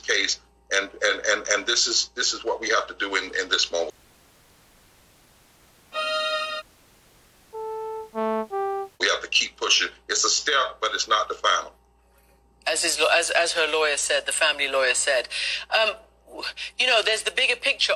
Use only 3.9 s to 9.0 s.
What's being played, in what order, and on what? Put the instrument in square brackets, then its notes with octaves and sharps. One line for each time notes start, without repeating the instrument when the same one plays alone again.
[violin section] D#5 D#6 F6
[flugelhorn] A4
A3
G4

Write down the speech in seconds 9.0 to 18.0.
We have to keep pushing. It's a step, but it's not the final as his as as her lawyer said, the family lawyer said. Um, you know, there's the bigger picture.